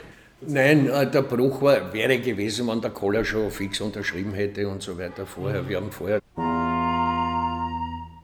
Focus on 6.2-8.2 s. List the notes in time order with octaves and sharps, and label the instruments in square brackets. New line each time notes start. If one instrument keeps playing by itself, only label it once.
[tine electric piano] E2 [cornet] F4 [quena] A#5